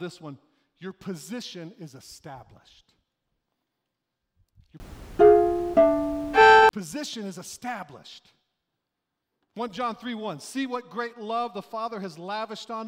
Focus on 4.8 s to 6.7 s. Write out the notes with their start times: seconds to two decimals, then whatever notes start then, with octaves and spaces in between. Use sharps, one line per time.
5.19 F4 G#4 F5
5.77 D4 E5
6.35 A4 G5